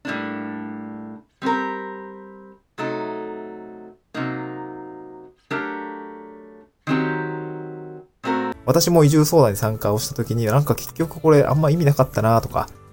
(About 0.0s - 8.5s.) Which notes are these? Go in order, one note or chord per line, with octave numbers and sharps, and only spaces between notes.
A2 G3 A#3 D4
G3 C4 G4 A#4
C3 F#3 A3 D#4 A4
C3 F#3 A#3 D#4
F#3 A3 D4 G4 A#4
D#3 F#3 C4 G4 A#4
A#2 A3 C4 F#4 A#4